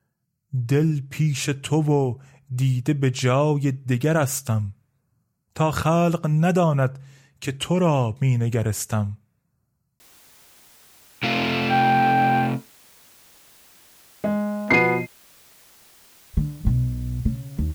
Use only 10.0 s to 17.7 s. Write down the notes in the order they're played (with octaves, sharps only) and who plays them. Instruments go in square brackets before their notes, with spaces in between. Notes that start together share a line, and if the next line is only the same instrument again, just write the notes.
[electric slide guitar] C3 A3 F4
[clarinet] G5
[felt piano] G#3
[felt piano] B2 F3 D#7 [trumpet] B3 [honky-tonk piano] C7
[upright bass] D3
B1 B2
C#3
D#2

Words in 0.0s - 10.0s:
دل پیش تو و دیده به جای دگر استم تا خلق نداند که تو را می نگرستم.